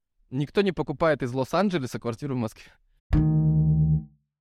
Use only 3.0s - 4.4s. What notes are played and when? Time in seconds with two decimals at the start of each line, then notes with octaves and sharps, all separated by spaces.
3.13 D2 D#3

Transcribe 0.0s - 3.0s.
Никто не покупает из Лос-Анджелеса квартиру в Москве.